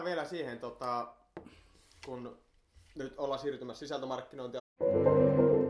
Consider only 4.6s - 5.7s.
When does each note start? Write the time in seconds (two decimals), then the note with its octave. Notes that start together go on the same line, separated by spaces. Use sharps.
4.81 G2 D3 G3 C4 B4 C#5
4.93 A4 B4
5.06 A#4 C5
5.19 B4 C#5
5.38 A#4 C5
5.51 A4